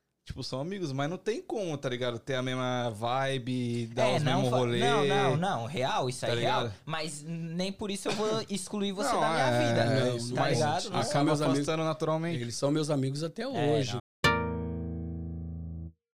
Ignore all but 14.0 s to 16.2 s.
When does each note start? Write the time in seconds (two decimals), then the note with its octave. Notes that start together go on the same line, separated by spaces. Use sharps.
14.24 E2 A2 A#4 D5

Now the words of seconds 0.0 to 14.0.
Tipo, são amigos, mas não tem como, tá ligado? Ter a mesma vibe, dar os É, não, mesmos fa- rolê. não, não, não, real, isso Tá aí é real. Mas nem por isso eu vou excluir você Não, da minha é, vida. não, tá mas ligado? Não. Acaba meus amigos- afastando naturalmente. Eles são meus amigos até hoje, não.